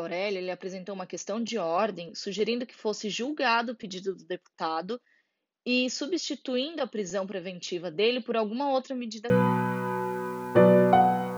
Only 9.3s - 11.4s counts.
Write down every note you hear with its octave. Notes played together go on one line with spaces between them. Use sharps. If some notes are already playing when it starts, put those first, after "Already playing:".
Already playing: B2 F#3 B3 B4
B2 F#3 B3 D5
F#5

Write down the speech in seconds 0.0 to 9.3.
Aurélio ele apresentou uma questão de ordem, sugerindo que fosse julgado o pedido do deputado e substituindo a prisão preventiva dele por alguma outra medida